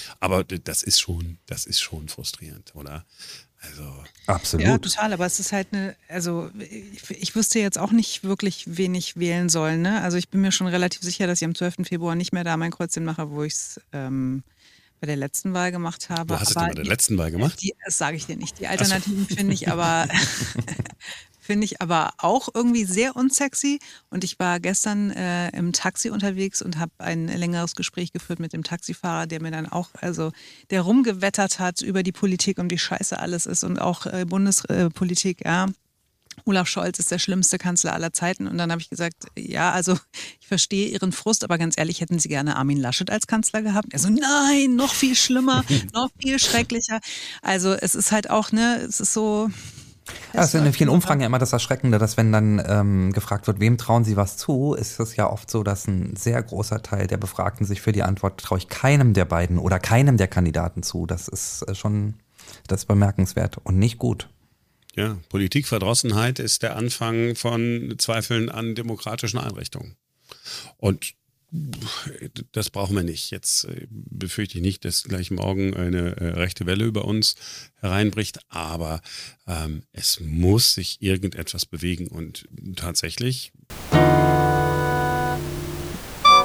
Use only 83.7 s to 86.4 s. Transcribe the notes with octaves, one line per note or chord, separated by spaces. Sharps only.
E2 D3 E3 B3 D#4 F4 F5 F#5
F#3 B3 D6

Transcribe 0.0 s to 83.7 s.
Aber das ist schon, das ist schon frustrierend, oder? Also. Absolut. Ja, total. Aber es ist halt eine, also ich, ich wüsste jetzt auch nicht wirklich, wen ich wählen soll. Ne? Also ich bin mir schon relativ sicher, dass ich am 12. Februar nicht mehr da mein Kreuzchen mache, wo ich es ähm, bei der letzten Wahl gemacht habe. Wo hast du denn bei der letzten Wahl gemacht? Die, das sage ich dir nicht. Die Alternativen so. finde ich aber finde ich aber auch irgendwie sehr unsexy. Und ich war gestern äh, im Taxi unterwegs und habe ein längeres Gespräch geführt mit dem Taxifahrer, der mir dann auch, also der rumgewettert hat über die Politik und wie scheiße alles ist und auch äh, Bundespolitik, ja. Olaf Scholz ist der schlimmste Kanzler aller Zeiten. Und dann habe ich gesagt, ja, also ich verstehe Ihren Frust, aber ganz ehrlich, hätten Sie gerne Armin Laschet als Kanzler gehabt? Er so, nein, noch viel schlimmer, noch viel schrecklicher. Also es ist halt auch, ne, es ist so. Ja, es ist in vielen Umfragen ja immer das Erschreckende, dass wenn dann ähm, gefragt wird, wem trauen Sie was zu, ist es ja oft so, dass ein sehr großer Teil der Befragten sich für die Antwort traue ich keinem der beiden oder keinem der Kandidaten zu. Das ist äh, schon das ist bemerkenswert und nicht gut. Ja, Politikverdrossenheit ist der Anfang von Zweifeln an demokratischen Einrichtungen. Und das brauchen wir nicht. Jetzt äh, befürchte ich nicht, dass gleich morgen eine äh, rechte Welle über uns hereinbricht, aber ähm, es muss sich irgendetwas bewegen und tatsächlich,